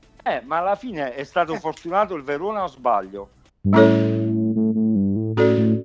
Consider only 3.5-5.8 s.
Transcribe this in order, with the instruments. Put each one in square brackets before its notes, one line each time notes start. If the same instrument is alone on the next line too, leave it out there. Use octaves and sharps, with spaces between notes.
[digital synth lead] G2
[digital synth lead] A2 [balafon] G3 C#4 E4 A4 C#5
[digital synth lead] A2
A2
G2
A2
[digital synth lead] A2 [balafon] C#4 F#4 A4 D5
[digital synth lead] A2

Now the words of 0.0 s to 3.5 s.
Eh, ma alla fine è stato eh. fortunato il Verona o sbaglio?